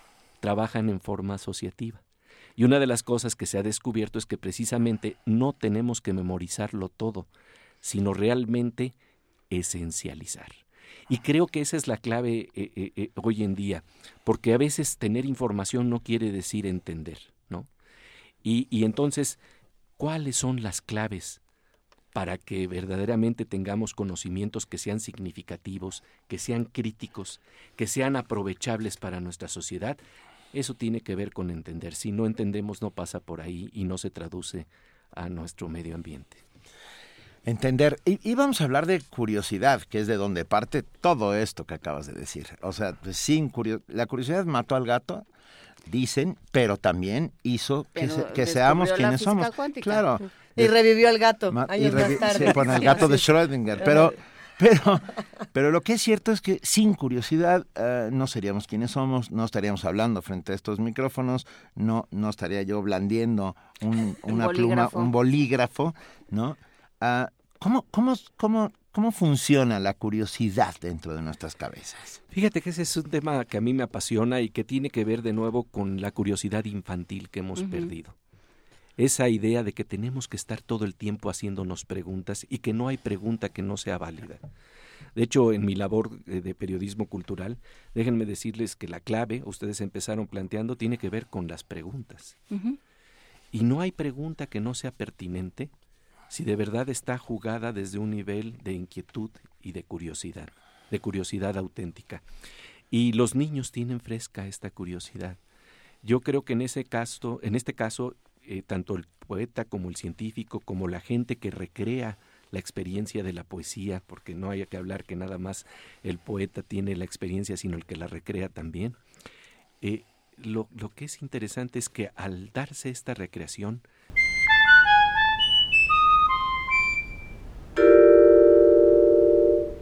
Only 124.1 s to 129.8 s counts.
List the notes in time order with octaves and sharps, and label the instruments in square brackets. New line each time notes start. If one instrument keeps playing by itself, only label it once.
[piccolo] C7
A5
F#6
G#5
A5
F#7
E7
D#6
C6
D7
[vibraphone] E4 F4 G4 A4 A#4 D5